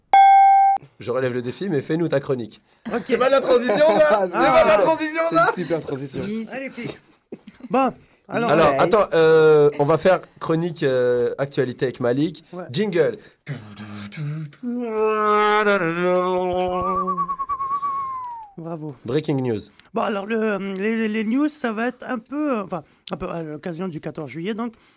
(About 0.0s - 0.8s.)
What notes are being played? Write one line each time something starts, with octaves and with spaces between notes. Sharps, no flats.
G5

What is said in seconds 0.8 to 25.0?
je relève le défi, mais fais-nous ta chronique. Ok. C'est pas la transition, là C'est pas la transition, C'est là une super transition. Allez, filles. Bon, alors, Alors, Ouais. attends, euh, on va faire chronique euh, actualité avec Malik. Ouais. Jingle. bravo. Breaking news. Bon, alors, le, les, les news, ça va être un peu, euh, enfin, un peu à l'occasion du 14 juillet, donc.